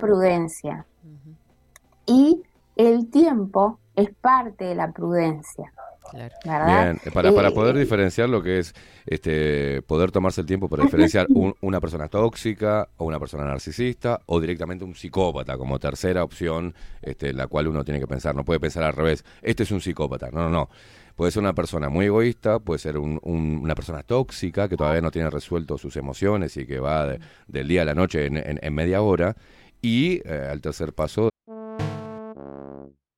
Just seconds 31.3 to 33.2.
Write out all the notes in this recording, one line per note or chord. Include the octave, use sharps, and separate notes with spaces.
A3
G#2 D3 D#3
C#2